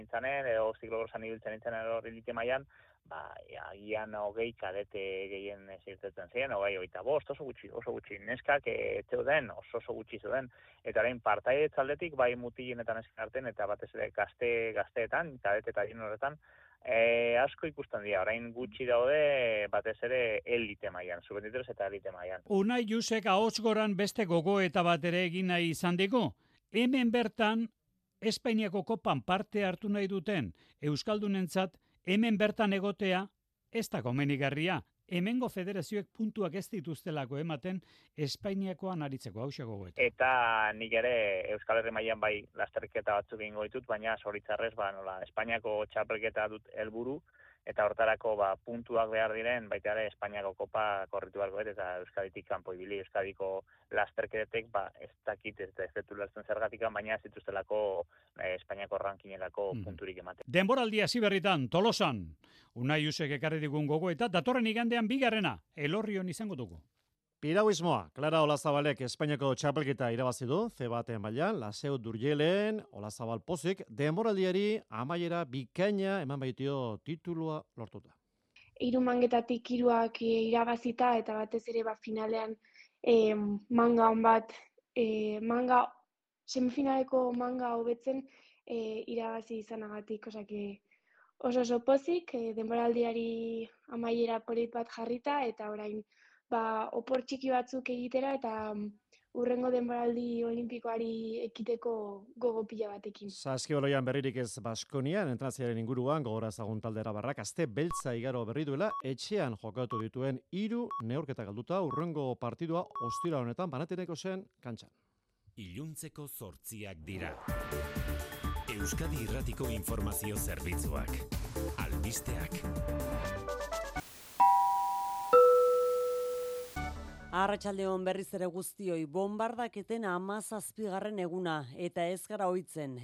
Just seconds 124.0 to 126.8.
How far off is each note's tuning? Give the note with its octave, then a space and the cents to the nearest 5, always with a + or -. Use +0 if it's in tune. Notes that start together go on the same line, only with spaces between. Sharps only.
G5 +10 B5 -30
B4 +0 E6 +0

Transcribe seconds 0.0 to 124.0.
nintzanen, edo ziklokrosan ibiltzen nintzanen hori maian, ba, agian hogei kadete gehien zirtetzen ziren, hogei oita bost, oso gutxi, oso gutxi, neskak e, den, oso oso gutxi zuden, eta orain partai aldetik bai mutilenetan eskarten, eta batez ere gazte, gazteetan, kadete eta horretan, e, asko ikusten dira, orain gutxi daude batez ere elite mailan, subentitros eta elite mailan. Unai Jusek ahots goran beste gogo eta bat ere egin nahi izan digu, hemen bertan, Espainiako kopan parte hartu nahi duten Euskaldunentzat hemen bertan egotea ez da komenigarria hemengo federazioek puntuak ez dituztelako ematen Espainiakoan aritzeko hau gogoet. Eta nik ere Euskal Herri mailan bai lasterketa batzuk egingo ditut, baina soritzarrez ba nola Espainiako txapelketa dut helburu eta hortarako ba, puntuak behar diren, baita ere Espainiako kopa korritu barko eta Euskaditik kanpo ibili, Euskadiko lasterketetek, ba, ez dakit ez da ez detu zergatik, baina ez dituztelako eh, Espainiako rankinelako mm. punturik ematen. Denboraldi hasi berritan, tolosan, unai usek ekarri digun gogo eta datorren igandean bigarrena, elorrion izango dugu. Pirauismoa, Clara Olazabalek Espainiako txapelketa irabazi du, ze batean baila, Laseo Durjelen, Olazabal Pozik, demoraldiari amaiera bikaina eman baitio titulua lortuta. Hiru mangetatik hiruak eh, irabazita eta batez ere ba finalean e, manga on bat e, manga semifinaleko manga hobetzen e, irabazi izanagatik, osea oso oso pozik, e, denboraldiari amaiera polit bat jarrita eta orain ba, opor txiki batzuk egitera eta mm, urrengo denboraldi olimpikoari ekiteko gogo pila batekin. Zaskibaloian berririk ez Baskonian, entraziaren inguruan, gogora zagun taldera barrak, azte beltza igaro berri duela, etxean jokatu dituen hiru neurketa galduta, urrengo partidua ostira honetan, banateneko zen, kantxan. Iluntzeko zortziak dira. Euskadi Irratiko Informazio Zerbitzuak. Albisteak.